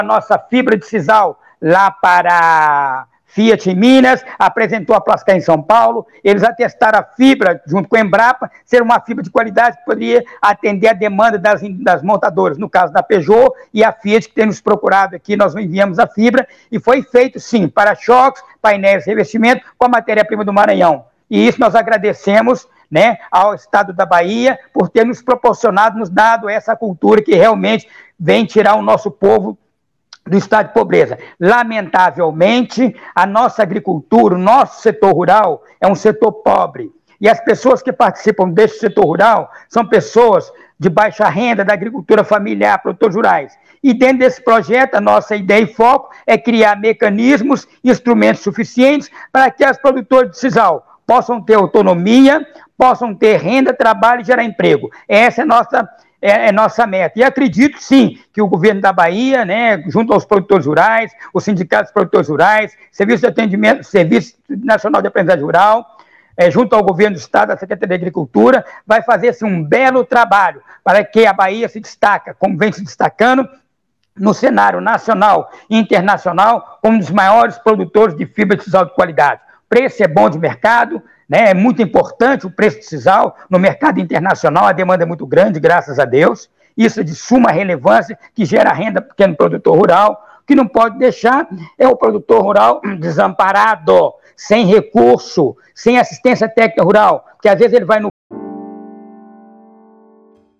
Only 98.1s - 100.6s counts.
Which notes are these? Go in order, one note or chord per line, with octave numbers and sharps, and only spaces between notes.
G3 A3 D4 F4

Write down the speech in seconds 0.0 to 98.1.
nossa fibra de sisal lá para Fiat em Minas, apresentou a Plascar em São Paulo, eles atestaram a fibra, junto com a Embrapa, ser uma fibra de qualidade que poderia atender a demanda das, das montadoras, no caso da Peugeot e a Fiat, que tem nos procurado aqui, nós enviamos a fibra, e foi feito, sim, para-choques, painéis revestimento, com a matéria-prima do Maranhão. E isso nós agradecemos né, ao Estado da Bahia por ter nos proporcionado, nos dado essa cultura que realmente vem tirar o nosso povo do estado de pobreza. Lamentavelmente, a nossa agricultura, o nosso setor rural é um setor pobre. E as pessoas que participam desse setor rural são pessoas de baixa renda, da agricultura familiar, produtores rurais. E dentro desse projeto, a nossa ideia e foco é criar mecanismos, instrumentos suficientes para que as produtoras de sisal possam ter autonomia, possam ter renda, trabalho e gerar emprego. Essa é a nossa é, é, nossa meta. E acredito, sim, que o governo da Bahia, né, junto aos produtores rurais, os sindicatos de produtores rurais, Serviço de Atendimento, Serviço Nacional de Aprendizagem Rural, é, junto ao governo do Estado, a Secretaria de Agricultura, vai fazer assim, um belo trabalho para que a Bahia se destaca, como vem se destacando, no cenário nacional e internacional, como um dos maiores produtores de fibra de sisal de qualidade. Preço é bom de mercado, né? É muito importante o preço de sisal no mercado internacional, a demanda é muito grande, graças a Deus. Isso é de suma relevância, que gera renda para o pequeno produtor rural. O que não pode deixar é o produtor rural desamparado, sem recurso, sem assistência técnica rural. Porque às vezes ele vai no